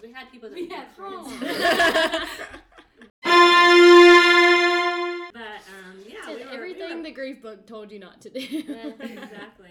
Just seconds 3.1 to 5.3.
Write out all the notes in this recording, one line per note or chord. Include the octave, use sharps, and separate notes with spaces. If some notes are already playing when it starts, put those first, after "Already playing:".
F4 C6 A6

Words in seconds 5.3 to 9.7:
But um, yeah, Did we were, everything we were, the grief book told you not to do. Exactly.